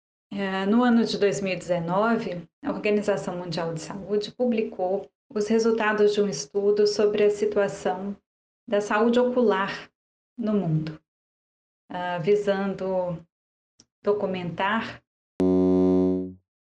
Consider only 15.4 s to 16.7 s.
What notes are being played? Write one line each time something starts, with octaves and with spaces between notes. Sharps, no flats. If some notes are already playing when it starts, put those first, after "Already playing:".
Already playing: F#2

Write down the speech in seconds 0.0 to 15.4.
É, no ano de 2019, a Organização Mundial de Saúde publicou os resultados de um estudo sobre a situação da saúde ocular no mundo, uh, visando documentar